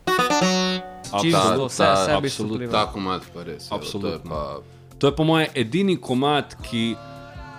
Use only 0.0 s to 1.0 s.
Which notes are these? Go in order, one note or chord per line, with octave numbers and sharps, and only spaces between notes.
F#4
B3
D4
F#3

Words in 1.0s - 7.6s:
občinstvo, vse Ta- sebi absolutno. vpliva. Ta komat pa res. evo, Absolutno. To je pa, To je po mojem edini komat, ki